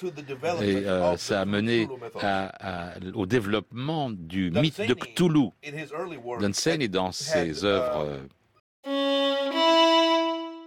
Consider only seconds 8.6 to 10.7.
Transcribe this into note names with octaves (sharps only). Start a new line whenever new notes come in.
C#4
E4